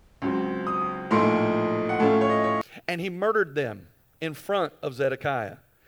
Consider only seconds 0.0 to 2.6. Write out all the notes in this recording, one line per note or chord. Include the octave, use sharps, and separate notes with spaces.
C#2 C#3 F#3 C4
D#6
A#1 A2 F3 A#3 D#4 C6
F#5
A2 A3 C#4 F4 A5
C#5
D#5
C#5